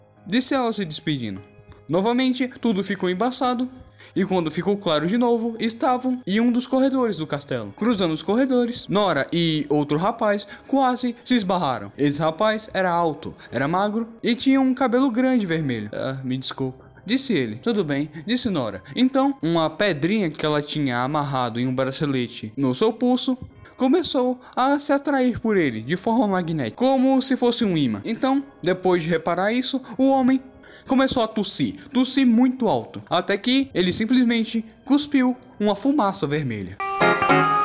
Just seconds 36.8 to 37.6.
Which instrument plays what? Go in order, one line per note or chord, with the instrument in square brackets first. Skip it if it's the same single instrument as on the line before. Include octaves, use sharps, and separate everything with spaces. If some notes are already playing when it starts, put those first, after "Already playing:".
Already playing: [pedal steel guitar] G4
[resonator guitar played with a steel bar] C3 F3 G#3
[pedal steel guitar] G4
[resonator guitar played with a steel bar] D#3 G#3 C#4 F#4 [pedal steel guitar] G#4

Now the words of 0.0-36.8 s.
Disse ela se despedindo. Novamente, tudo ficou embaçado. E quando ficou claro de novo, estavam em um dos corredores do castelo. Cruzando os corredores, Nora e outro rapaz quase se esbarraram. Esse rapaz era alto, era magro e tinha um cabelo grande vermelho. Ah, me desculpa. Disse ele. Tudo bem, disse Nora. Então, uma pedrinha que ela tinha amarrado em um bracelete no seu pulso começou a se atrair por ele de forma magnética, como se fosse um imã. Então, depois de reparar isso, o homem começou a tossir, tossir muito alto, até que ele simplesmente cuspiu uma fumaça vermelha.